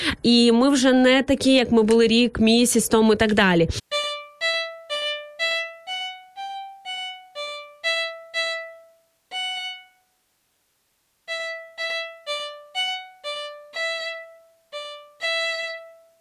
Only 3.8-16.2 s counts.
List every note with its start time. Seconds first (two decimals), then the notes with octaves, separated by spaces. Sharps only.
3.92 D5
4.41 E5
4.90 D5
5.40 E5
5.88 F#5
6.37 G5
6.87 F#5
7.36 D5
7.84 E5
8.34 E5
9.32 F#5
11.29 E5
11.78 E5
12.27 D5
12.76 F#5
13.25 D5
13.75 E5
14.73 D5
15.21 E5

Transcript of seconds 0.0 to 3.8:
І ми вже не такі, як ми були рік, місяць тому і так далі.